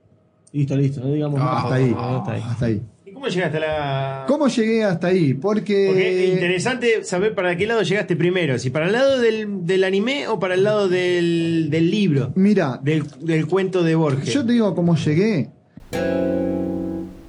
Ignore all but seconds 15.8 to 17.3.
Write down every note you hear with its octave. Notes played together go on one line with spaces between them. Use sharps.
F#2 E3 C4 C#4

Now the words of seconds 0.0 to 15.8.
Listo, listo, no digamos más. Hasta ahí, Hasta ahí. hasta ahí. ¿Y cómo llegaste a la.? ¿Cómo llegué hasta ahí? Porque, Porque es interesante saber para qué lado llegaste primero. Si para el lado del, del anime o para el lado del, del libro. mira, Del, del cuento de Borges. Yo te digo cómo llegué.